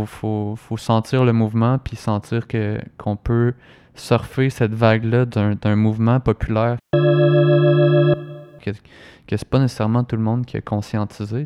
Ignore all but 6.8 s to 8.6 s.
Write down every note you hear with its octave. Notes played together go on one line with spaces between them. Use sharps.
D3 F4 D5 E6 G#6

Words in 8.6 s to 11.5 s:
que, que c'est pas nécessairement tout le monde qui a conscientisé,